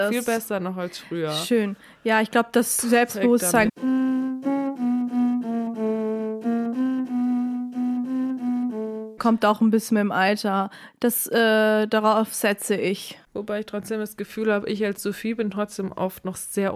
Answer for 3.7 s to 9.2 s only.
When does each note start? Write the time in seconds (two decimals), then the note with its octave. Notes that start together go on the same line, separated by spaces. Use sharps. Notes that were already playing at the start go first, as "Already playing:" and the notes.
3.79 C4
4.44 C#4
4.78 B3
5.10 B3
5.44 A#3
5.77 A3
6.42 A#3
6.75 C4
7.08 B3
7.74 B3
8.07 C4
8.40 B3
8.73 A3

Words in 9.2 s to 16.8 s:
kommt auch ein bisschen mit dem Alter. Das, äh, darauf setze ich. Wobei ich trotzdem das Gefühl habe, ich als Sophie bin trotzdem oft noch sehr